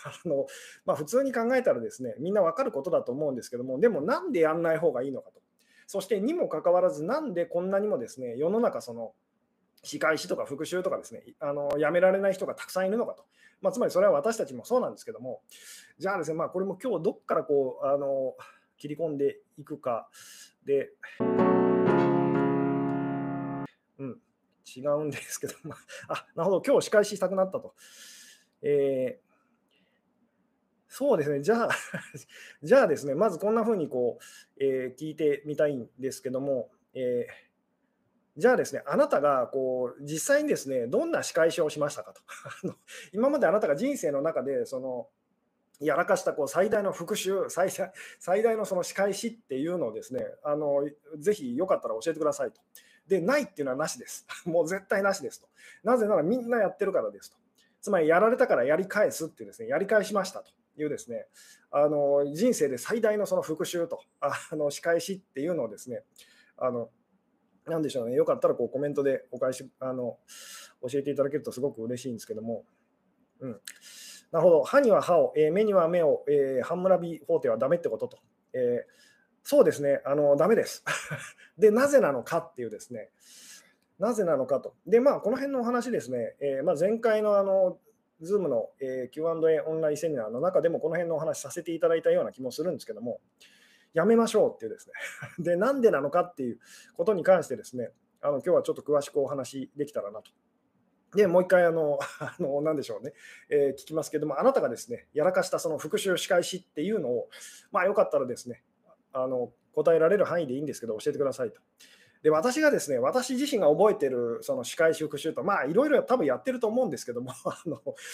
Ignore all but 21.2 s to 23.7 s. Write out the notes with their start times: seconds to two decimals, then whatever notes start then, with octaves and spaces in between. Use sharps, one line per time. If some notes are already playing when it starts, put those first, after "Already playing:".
Already playing: B2 F#3 A3 C#4
21.38 B2 F#3 A3 C#4
21.86 C#3 F3 G#3
22.35 C#3